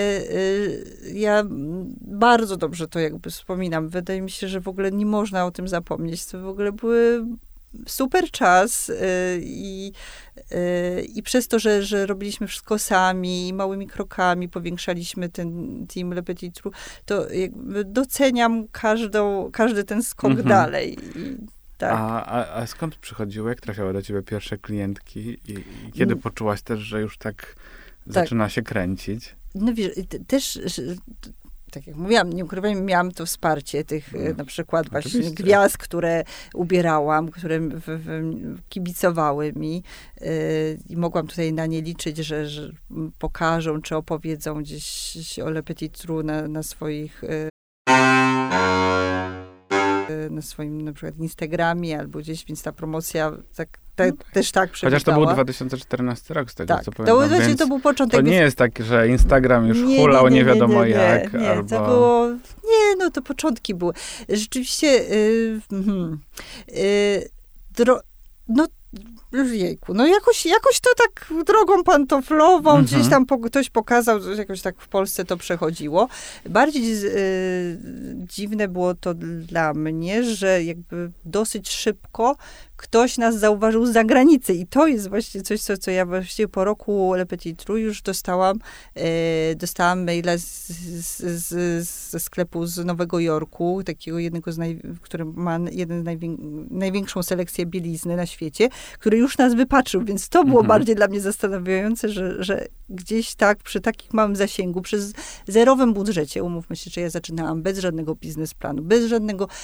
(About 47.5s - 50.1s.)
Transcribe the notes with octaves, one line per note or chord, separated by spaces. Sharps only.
C3
F#2
G2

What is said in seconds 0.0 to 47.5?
e, ja bardzo dobrze to jakby wspominam. Wydaje mi się, że w ogóle nie można o tym zapomnieć. To w ogóle były super czas y, i, y, i przez to, że, że robiliśmy wszystko sami, małymi krokami powiększaliśmy ten team Le Petit Trou, to jakby doceniam każdą, każdy ten skok mhm. dalej. I, tak. A, a, a, skąd przychodziły, jak trafiały do ciebie pierwsze klientki i, i kiedy mm. poczułaś też, że już tak, tak. zaczyna się kręcić? No wiesz, też tak jak mówiłam, nie ukrywajmy, miałam to wsparcie tych Mm. na przykład właśnie Oczywiście. gwiazd, które ubierałam, które w, w, kibicowały mi y, i mogłam tutaj na nie liczyć, że, że pokażą czy opowiedzą gdzieś o Le Petit Trou na, na swoich, y,